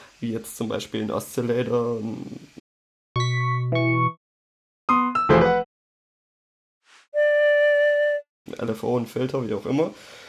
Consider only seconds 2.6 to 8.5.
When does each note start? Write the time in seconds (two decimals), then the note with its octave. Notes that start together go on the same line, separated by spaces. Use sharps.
3.16 B2 C#6 B6
3.72 E3 C#6
4.89 B3 C6 D#6
5.15 E6
5.29 F1 E3 F3 A3 G#4 C5
5.41 B4 F#5
7.14 D5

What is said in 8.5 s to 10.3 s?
LFO, ein Filter, wie auch immer.